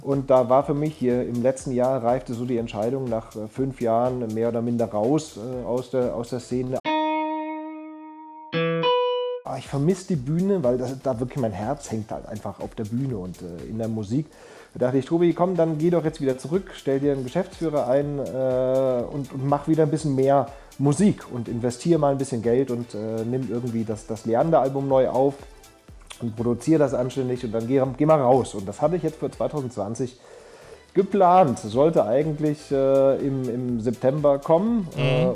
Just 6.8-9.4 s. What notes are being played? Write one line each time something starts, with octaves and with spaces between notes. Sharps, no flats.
D#4
E3
B4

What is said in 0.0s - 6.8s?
Und da war für mich hier im letzten Jahr reifte so die Entscheidung nach äh, fünf Jahren mehr oder minder raus äh, aus, der, aus der Szene.